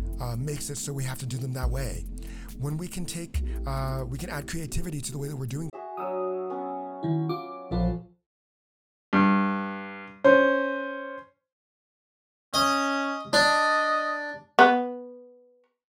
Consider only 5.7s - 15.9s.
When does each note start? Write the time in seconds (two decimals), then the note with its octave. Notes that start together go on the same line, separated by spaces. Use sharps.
5.73 F#4 G#4 E5
5.97 F#3 D4 C#5 D#6 E6
6.50 B3 C#4
7.03 D#3 E4
7.29 F4 D6
7.71 A#1 F3 F4 A4 B4 F5
9.13 G2
10.24 C#4 C5
12.54 C#4 D#5
13.33 D4 D#5
14.59 B3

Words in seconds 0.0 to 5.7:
uh, makes it so we have to do them that way? When we can take, uh, we can add creativity to the way that we're doing